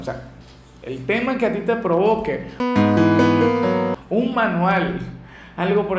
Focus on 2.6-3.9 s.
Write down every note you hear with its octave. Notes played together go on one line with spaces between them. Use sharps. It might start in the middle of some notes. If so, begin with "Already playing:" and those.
Already playing: B3
G#2
E3
B3
A#3
F#3